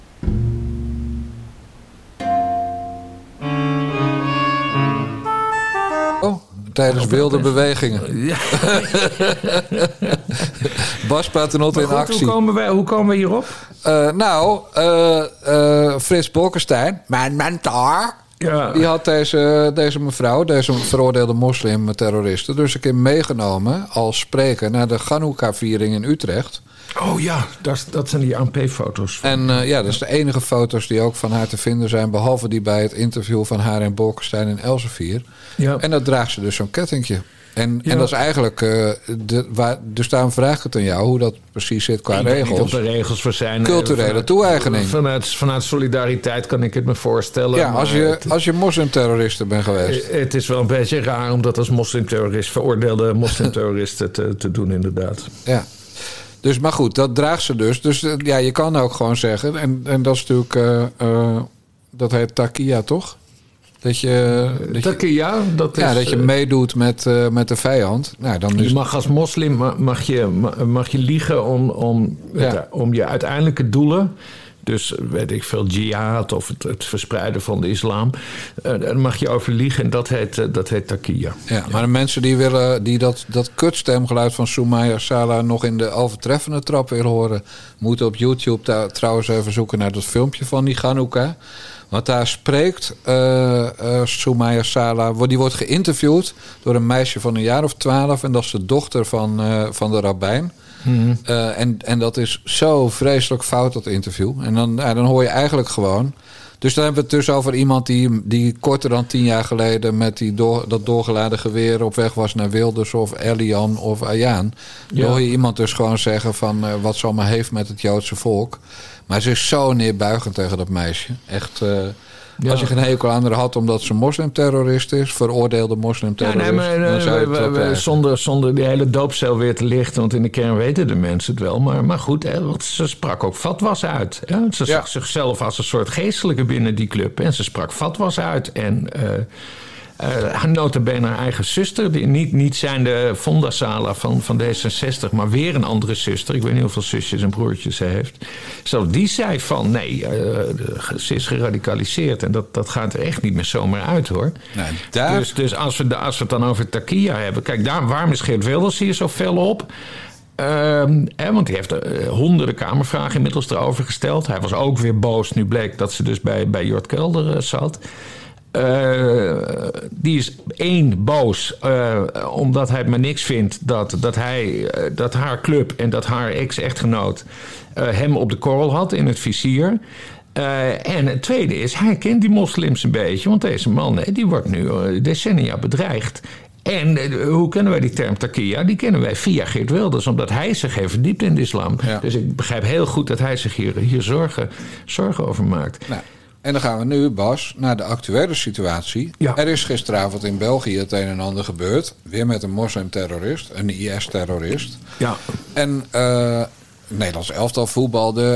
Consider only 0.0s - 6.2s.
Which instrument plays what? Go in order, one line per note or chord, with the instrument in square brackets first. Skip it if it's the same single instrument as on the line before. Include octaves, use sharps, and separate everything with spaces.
[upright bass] C#2 A#2
[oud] F#2 C4 F4
[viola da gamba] D3 C#4
C#3 D#4 G#4
D4 C#5
A2 C#3
[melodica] A4
A5
G4
D#4